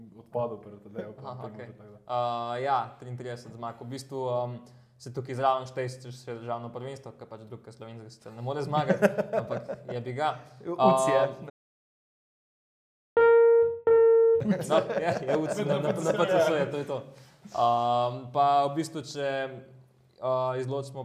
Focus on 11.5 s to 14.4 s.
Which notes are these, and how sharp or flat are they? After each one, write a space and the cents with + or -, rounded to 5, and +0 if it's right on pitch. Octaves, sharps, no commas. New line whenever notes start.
A#4 -10
A#4 -40